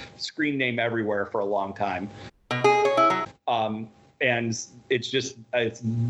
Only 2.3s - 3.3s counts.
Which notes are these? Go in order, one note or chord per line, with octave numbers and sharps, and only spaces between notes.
B2
G#4
C#5
E4
F#3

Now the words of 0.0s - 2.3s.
screen name everywhere for a long time.